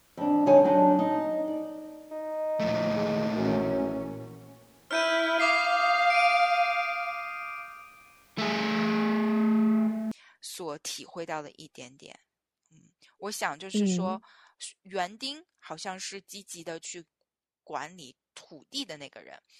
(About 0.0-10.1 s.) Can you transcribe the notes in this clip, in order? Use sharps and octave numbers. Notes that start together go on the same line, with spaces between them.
F2 D4
G2 D3 D#4 C#5 G#5
F#3 D4 D#4
D#4
D5
D#4
D2 A#2 F3 A3
F1 D#3 G#3
A#1 F#2 E3 C#4
E4 F6 G6 D#7
F5 D6 D#6 C7
D7 D#7
A3 G#4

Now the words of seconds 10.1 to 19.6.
所体会到的一点点。嗯，我想就是说，园丁好像是积极的去管理土地的那个人，